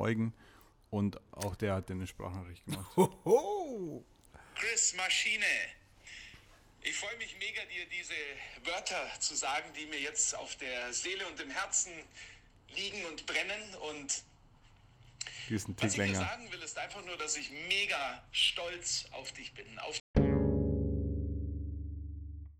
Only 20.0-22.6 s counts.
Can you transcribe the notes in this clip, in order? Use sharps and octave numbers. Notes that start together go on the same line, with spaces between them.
D2 G2 C#3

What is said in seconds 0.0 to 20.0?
Eugen. Und auch der hat dir eine Sprachnachricht gemacht. Hoho! Chris Maschine. Ich freue mich mega, dir diese Wörter zu sagen, die mir jetzt auf der Seele und im Herzen liegen und brennen. Und was ich dir länger. sagen will, ist einfach nur, dass ich mega stolz auf dich bin. Auf